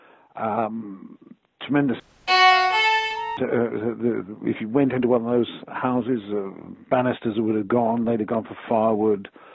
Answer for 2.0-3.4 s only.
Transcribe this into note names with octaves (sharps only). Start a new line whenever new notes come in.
F#4 F#5
F#5
F5
F#5
A4 A5
A#5